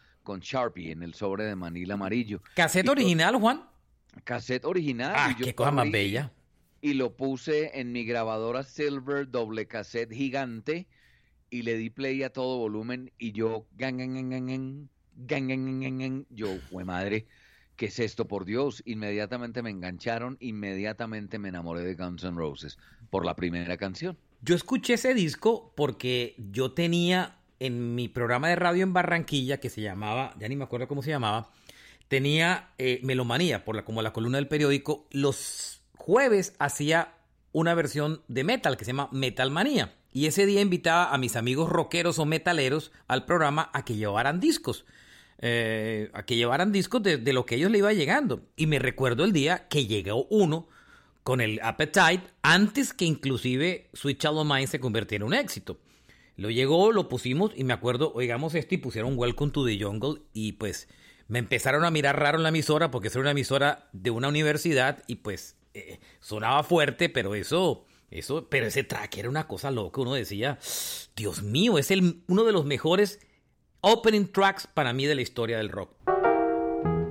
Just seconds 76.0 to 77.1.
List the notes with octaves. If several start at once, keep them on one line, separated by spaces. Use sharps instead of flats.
F#4 G4 D5 E5
E4 G4 A#4 F5
E2 G#4